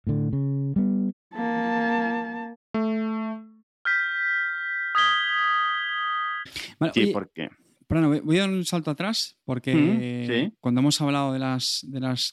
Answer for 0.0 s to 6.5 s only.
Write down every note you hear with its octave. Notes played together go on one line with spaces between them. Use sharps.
A2 D3
C#3
G3 B3
A#3 A5
A3
F6 G6 B6
D#6 G#6 B6 G7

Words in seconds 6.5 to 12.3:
sí, porque. Bueno, voy a dar un salto atrás porque cuando hemos hablado de las, de las